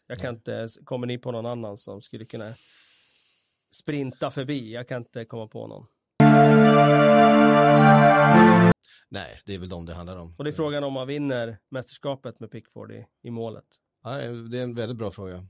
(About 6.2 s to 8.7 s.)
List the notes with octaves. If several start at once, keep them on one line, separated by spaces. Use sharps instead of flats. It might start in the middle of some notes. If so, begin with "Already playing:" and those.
Already playing: D3 A3 F5
D5
F5
G5
A2 F3 A3 A5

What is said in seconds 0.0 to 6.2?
Jag kan inte, kommer ni på någon annan som skulle kunna sprinta förbi? Jag kan inte komma på någon.